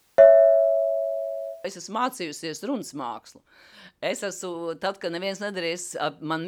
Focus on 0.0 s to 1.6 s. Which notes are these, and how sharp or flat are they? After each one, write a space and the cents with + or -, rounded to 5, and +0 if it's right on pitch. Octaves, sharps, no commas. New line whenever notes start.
C#5 +0 E5 +0